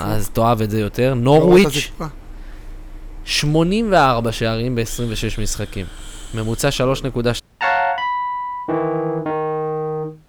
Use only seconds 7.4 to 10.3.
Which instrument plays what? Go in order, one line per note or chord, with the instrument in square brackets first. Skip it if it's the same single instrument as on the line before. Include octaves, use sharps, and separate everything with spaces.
[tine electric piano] C#5 F5 F#5 A5 A#5
B5
D#3 E3
D#3